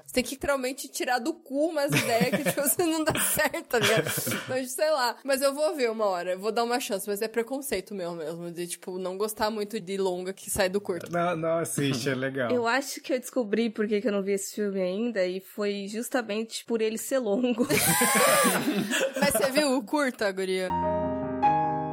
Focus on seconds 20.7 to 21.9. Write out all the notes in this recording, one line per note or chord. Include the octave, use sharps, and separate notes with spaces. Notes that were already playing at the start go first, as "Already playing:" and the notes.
Already playing: F2 A#5
G#3
C3
C3
D#3 G#5
C3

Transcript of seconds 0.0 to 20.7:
Você tem que literalmente tirar do cu umas ideias que tipo, você não dá certo, tá ligado? Então, sei lá. Mas eu vou ver uma hora, eu vou dar uma chance, mas é preconceito meu mesmo, de tipo, não gostar muito de longa que sai do curta. Não, não assiste, é legal. Eu acho que eu descobri por que, que eu não vi esse filme ainda, e foi justamente por ele ser longo. Mas você viu o curta, guria?